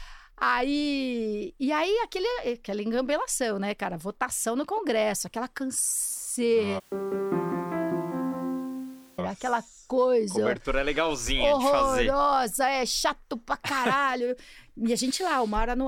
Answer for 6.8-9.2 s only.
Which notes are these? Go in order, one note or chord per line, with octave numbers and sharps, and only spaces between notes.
G3
G3
F3
F3
E4
F3
C4
C4